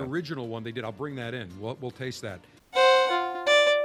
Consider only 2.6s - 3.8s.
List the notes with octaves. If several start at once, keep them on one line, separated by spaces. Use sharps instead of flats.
C5 F#5
F4
D5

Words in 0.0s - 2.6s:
original one they did. I'll bring that in. We'll, we'll taste that.